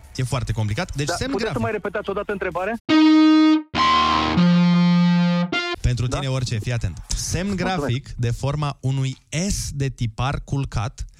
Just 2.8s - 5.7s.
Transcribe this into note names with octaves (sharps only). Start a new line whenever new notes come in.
D#4
D#2 C6
F3
F4